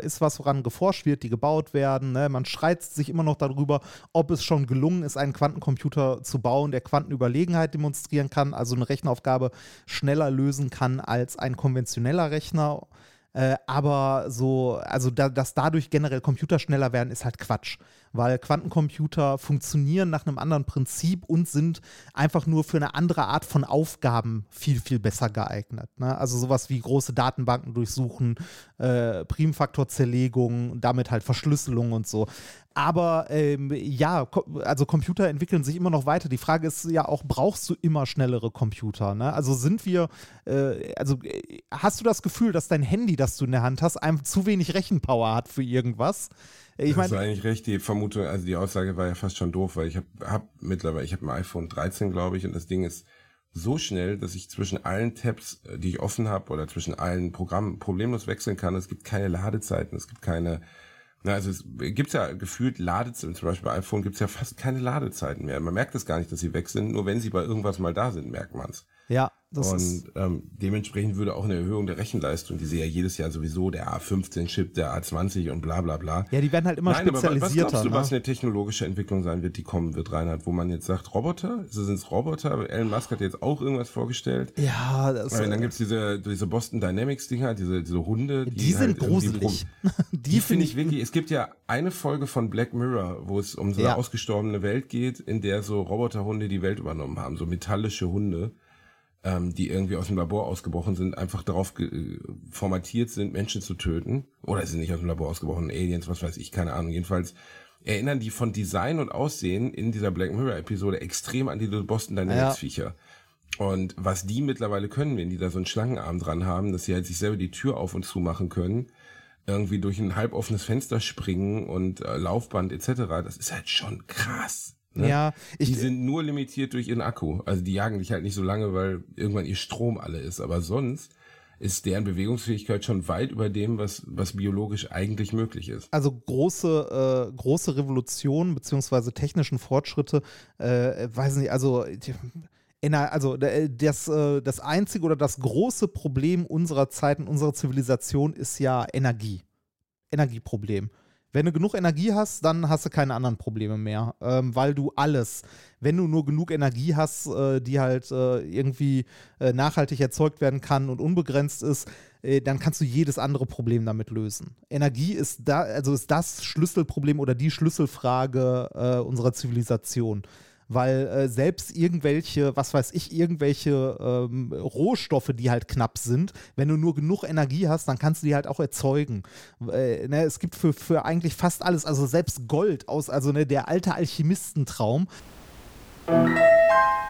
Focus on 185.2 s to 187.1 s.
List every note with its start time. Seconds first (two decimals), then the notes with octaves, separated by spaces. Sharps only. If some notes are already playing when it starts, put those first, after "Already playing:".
186.08 B2 E3
186.25 E6 A#6 B6
186.36 E5
186.69 G#5 C6 G6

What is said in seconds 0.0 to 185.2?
ist was, woran geforscht wird, die gebaut werden. Ne? Man streitet sich immer noch darüber, ob es schon gelungen ist, einen Quantencomputer zu bauen, der Quantenüberlegenheit demonstrieren kann, also eine Rechenaufgabe schneller lösen kann als ein konventioneller Rechner. Äh, aber so, also da, dass dadurch generell Computer schneller werden, ist halt Quatsch. Weil Quantencomputer funktionieren nach einem anderen Prinzip und sind einfach nur für eine andere Art von Aufgaben viel, viel besser geeignet. Ne? Also sowas wie große Datenbanken durchsuchen, äh, Primfaktorzerlegung, damit halt Verschlüsselung und so. Aber ähm, ja, also Computer entwickeln sich immer noch weiter. Die Frage ist ja auch, brauchst du immer schnellere Computer? Ne? Also sind wir, äh, also äh, hast du das Gefühl, dass dein Handy, das du in der Hand hast, einem zu wenig Rechenpower hat für irgendwas? Ich mein, das ist eigentlich recht, die Vermutung, also die Aussage war ja fast schon doof, weil ich habe hab mittlerweile, ich habe ein iPhone 13, glaube ich, und das Ding ist so schnell, dass ich zwischen allen Tabs, äh, die ich offen habe, oder zwischen allen Programmen problemlos wechseln kann. Es gibt keine Ladezeiten, es gibt keine na, also es gibt ja gefühlt Ladezeiten, zum Beispiel bei iPhone gibt es ja fast keine Ladezeiten mehr. Man merkt es gar nicht, dass sie weg sind, nur wenn sie bei irgendwas mal da sind, merkt man es. Ja, das und ist ähm, dementsprechend würde auch eine Erhöhung der Rechenleistung, die sie ja jedes Jahr sowieso, der A15-Chip, der A20 und bla bla bla. Ja, die werden halt immer Nein, spezialisierter. Aber was glaubst du, ne? was eine technologische Entwicklung sein wird, die kommen wird, Reinhard, wo man jetzt sagt, Roboter? Sind es Roboter? Elon Musk hat jetzt auch irgendwas vorgestellt. Ja, das Weil dann gibt's diese, diese Boston Dynamics-Dinger, diese, diese Hunde. Die, die sind halt gruselig. die, die finde ich wirklich, es gibt ja eine Folge von Black Mirror, wo es um so eine ja. ausgestorbene Welt geht, in der so Roboterhunde die Welt übernommen haben, so metallische Hunde ähm, die irgendwie aus dem Labor ausgebrochen sind, einfach darauf formatiert sind, Menschen zu töten. Oder sind nicht aus dem Labor ausgebrochen, Aliens, was weiß ich, keine Ahnung. Jedenfalls erinnern die von Design und Aussehen in dieser Black Mirror Episode extrem an die Boston Dynamics Viecher. Ja. Und was die mittlerweile können, wenn die da so einen Schlangenarm dran haben, dass sie halt sich selber die Tür auf und zu machen können, irgendwie durch ein halboffenes Fenster springen und äh, Laufband etc., das ist halt schon krass. Ne? Ja, ich, die sind nur limitiert durch ihren Akku. Also die jagen dich halt nicht so lange, weil irgendwann ihr Strom alle ist. Aber sonst ist deren Bewegungsfähigkeit schon weit über dem, was, was biologisch eigentlich möglich ist. Also große, äh, große Revolutionen beziehungsweise technischen Fortschritte, äh, weiß nicht, also also äh, das, äh, das einzige oder das große Problem unserer Zeit und unserer Zivilisation ist ja Energie. Energieproblem. Wenn du genug Energie hast, dann hast du keine anderen Probleme mehr, ähm, weil du alles, wenn du nur genug Energie hast, äh, die halt äh, irgendwie äh, nachhaltig erzeugt werden kann und unbegrenzt ist, äh, dann kannst du jedes andere Problem damit lösen. Energie ist da, also ist das Schlüsselproblem oder die Schlüsselfrage äh, unserer Zivilisation weil äh, selbst irgendwelche, was weiß ich, irgendwelche ähm, Rohstoffe, die halt knapp sind, wenn du nur genug Energie hast, dann kannst du die halt auch erzeugen. Äh, ne, es gibt für, für eigentlich fast alles, also selbst Gold aus, also ne, der alte Alchemistentraum